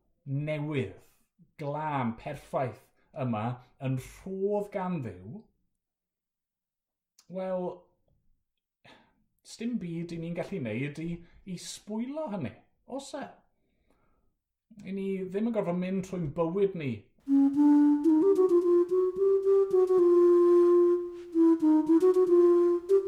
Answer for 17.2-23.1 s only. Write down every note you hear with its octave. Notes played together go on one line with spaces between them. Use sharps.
C#4
D4
E4
D#4
G4
F#4
F4
F4
F#4
G4
G4
F#4
F#4
F4
E4
D#4
E4
F#4
F#4
F4
G4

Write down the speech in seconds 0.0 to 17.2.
newydd, glân, perffaith, yma yn rhodd gan ddiw, wel, sdim byd i ni'n gallu wneud i, i sbwylo hynny, os e? I ni ddim yn gorfod mynd trwy'n bywyd ni